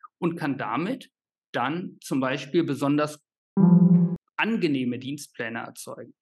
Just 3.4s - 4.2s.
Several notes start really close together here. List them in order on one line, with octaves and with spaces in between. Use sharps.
G3 E3 F3